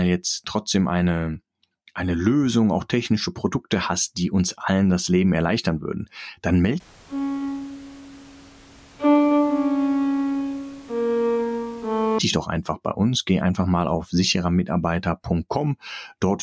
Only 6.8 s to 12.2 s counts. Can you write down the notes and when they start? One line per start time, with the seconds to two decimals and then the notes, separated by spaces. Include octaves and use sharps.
7.10 C#4
9.00 D4
9.47 C#4
10.89 A#3
11.84 A3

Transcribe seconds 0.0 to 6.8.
jetzt trotzdem eine eine Lösung, auch technische Produkte hast, die uns allen das Leben erleichtern würden, dann melde